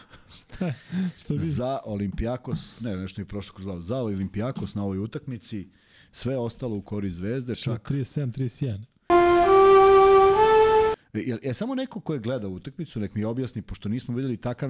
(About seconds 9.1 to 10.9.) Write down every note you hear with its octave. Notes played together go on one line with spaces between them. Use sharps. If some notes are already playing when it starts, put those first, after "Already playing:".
Already playing: F4
G4
A4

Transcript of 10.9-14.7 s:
Je, je samo neko ko je gledao utakmicu, nek mi objasni, pošto nismo videli takav